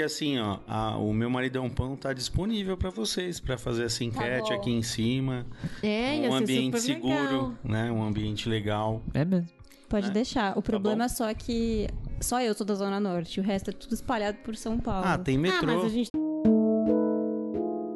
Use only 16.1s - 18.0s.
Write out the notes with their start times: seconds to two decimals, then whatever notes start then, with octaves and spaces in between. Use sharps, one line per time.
16.14 D#4
16.45 A3
16.86 D#4 A4 B4
17.54 E4 F4 G#4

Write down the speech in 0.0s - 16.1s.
assim, ó, a- o meu maridão pão tá disponível pra vocês, pra fazer essa enquete bom. aqui em cima. É, ia um ser ambiente super seguro, legal. né? Um ambiente legal. É mesmo. Pode deixar. O problema bom. é só que só eu sou da Zona Norte. O resto é tudo espalhado por São Paulo. Ah, tem Ah, metrô. mas a gente